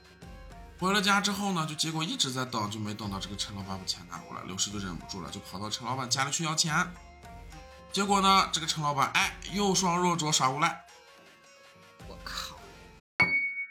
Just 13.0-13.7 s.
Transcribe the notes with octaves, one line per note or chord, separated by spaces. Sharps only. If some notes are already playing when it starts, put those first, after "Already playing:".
C#7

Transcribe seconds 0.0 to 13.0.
回了家之后呢，就结果一直在等，就没等到这个陈老板把钱拿过来。柳氏就忍不住了，就跑到陈老板家里去要钱。结果呢，这个陈老板哎又双若浊耍无赖，我靠，